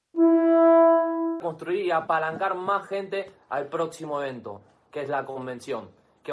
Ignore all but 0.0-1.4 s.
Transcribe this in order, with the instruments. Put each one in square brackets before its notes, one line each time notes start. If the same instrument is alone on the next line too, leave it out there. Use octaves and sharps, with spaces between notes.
[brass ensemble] E4